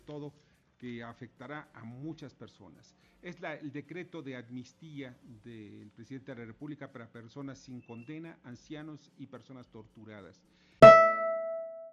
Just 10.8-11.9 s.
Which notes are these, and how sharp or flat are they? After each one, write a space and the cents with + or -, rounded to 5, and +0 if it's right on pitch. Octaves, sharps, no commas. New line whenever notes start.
E5 -5